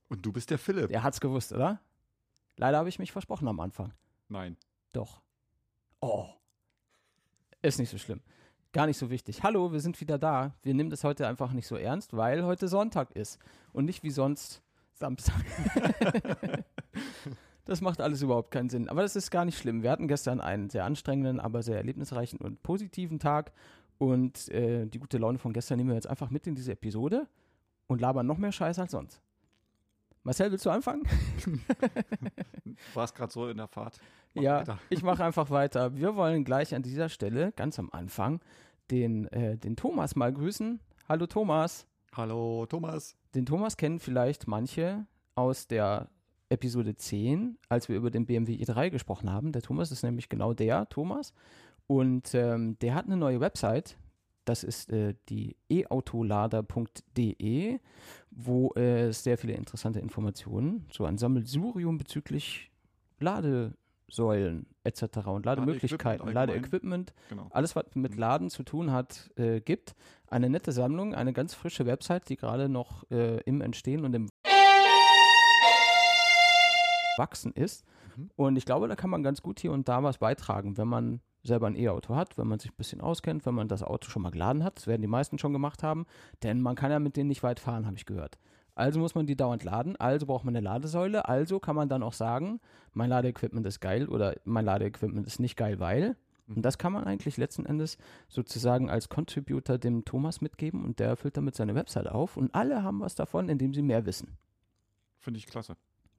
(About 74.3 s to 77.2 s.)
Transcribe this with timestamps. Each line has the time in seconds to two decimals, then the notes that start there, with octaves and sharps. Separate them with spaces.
74.49 G4
74.90 A#5
75.65 F5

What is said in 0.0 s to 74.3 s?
Und du bist der Philipp. Er hat's gewusst, oder? Leider habe ich mich versprochen am Anfang. Nein. Doch. Oh. Ist nicht so schlimm. Gar nicht so wichtig. Hallo, wir sind wieder da. Wir nehmen das heute einfach nicht so ernst, weil heute Sonntag ist und nicht wie sonst Samstag. das macht alles überhaupt keinen Sinn. Aber das ist gar nicht schlimm. Wir hatten gestern einen sehr anstrengenden, aber sehr erlebnisreichen und positiven Tag. Und äh, die gute Laune von gestern nehmen wir jetzt einfach mit in diese Episode und labern noch mehr Scheiß als sonst. Marcel, willst du anfangen? War es gerade so in der Fahrt? Mach ja, weiter. ich mache einfach weiter. Wir wollen gleich an dieser Stelle, ganz am Anfang, den, äh, den Thomas mal grüßen. Hallo Thomas. Hallo Thomas. Den Thomas kennen vielleicht manche aus der Episode 10, als wir über den BMW i3 gesprochen haben. Der Thomas ist nämlich genau der Thomas. Und ähm, der hat eine neue Website, das ist äh, die eautolader.de, wo äh, es sehr viele interessante Informationen, so ein Sammelsurium bezüglich Ladesäulen etc. und Lademöglichkeiten, Ladeequipment, genau. alles was mit Laden zu tun hat, äh, gibt. Eine nette Sammlung, eine ganz frische Website, die gerade noch äh, im Entstehen und im